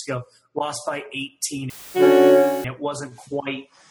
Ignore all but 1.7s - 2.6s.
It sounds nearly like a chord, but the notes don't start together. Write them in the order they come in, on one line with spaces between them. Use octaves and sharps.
F#4 D3 C#4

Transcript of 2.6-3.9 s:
It wasn't quite